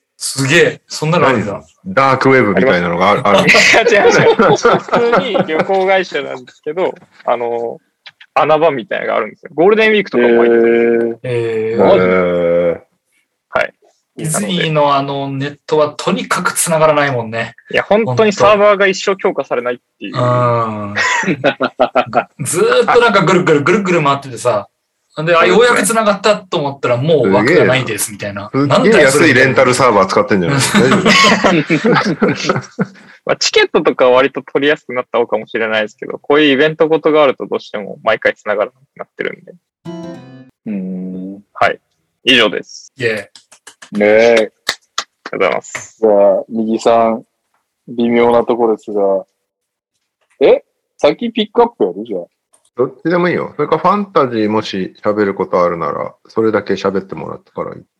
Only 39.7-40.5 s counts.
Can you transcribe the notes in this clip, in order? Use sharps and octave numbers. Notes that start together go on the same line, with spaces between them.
F3 E4
C4
C3 B3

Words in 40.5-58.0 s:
うん。はい。以上です。イェーねえ。ありがとうございます。じゃあ、右さん、微妙なところですが。え？先ピックアップやる？じゃあ。どっちでもいいよ。それかファンタジーもし喋ることあるなら、それだけ喋ってもらったからいい。